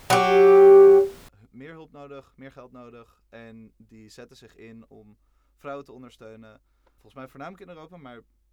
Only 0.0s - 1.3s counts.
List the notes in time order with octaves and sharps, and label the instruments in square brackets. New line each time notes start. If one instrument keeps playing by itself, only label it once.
[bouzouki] F#3 G4